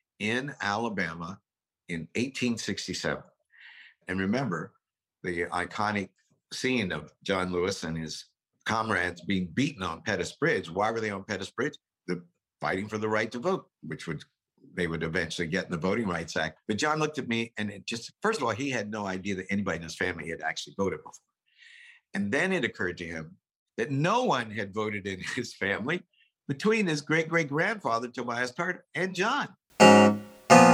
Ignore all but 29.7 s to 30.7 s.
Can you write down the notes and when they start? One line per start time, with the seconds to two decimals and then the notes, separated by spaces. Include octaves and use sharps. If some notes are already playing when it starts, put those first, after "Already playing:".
29.80 G#2 F#3 C#4
30.50 A#2 F3 B3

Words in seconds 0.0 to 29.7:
in Alabama in 1867. And remember the iconic scene of John Lewis and his comrades being beaten on Pettus Bridge. Why were they on Pettus Bridge? The fighting for the right to vote, which would they would eventually get in the Voting Rights Act. But John looked at me and it just first of all, he had no idea that anybody in his family had actually voted before. And then it occurred to him that no one had voted in his family between his great great grandfather, Tobias Carter, and John.